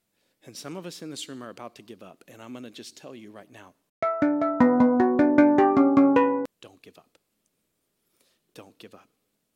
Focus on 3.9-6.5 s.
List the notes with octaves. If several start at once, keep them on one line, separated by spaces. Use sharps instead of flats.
E5
D4
E5
B3
B3
F#4
D4
D4
G4
C#4
C#4
B4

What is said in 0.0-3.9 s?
And some of us in this room are about to give up. And I'm going to just tell you right now